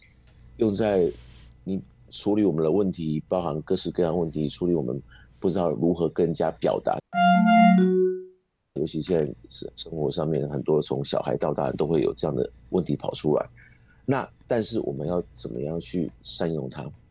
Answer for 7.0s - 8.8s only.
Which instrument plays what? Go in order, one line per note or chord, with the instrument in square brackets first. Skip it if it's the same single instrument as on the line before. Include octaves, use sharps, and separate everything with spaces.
[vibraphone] F#3 [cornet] F5
[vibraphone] A3
[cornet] F5
[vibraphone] F#3
F#4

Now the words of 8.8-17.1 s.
尤其现在生生活上面很多从小孩到大人都会有这样的问题跑出来。那但是我们要怎么样去善用它？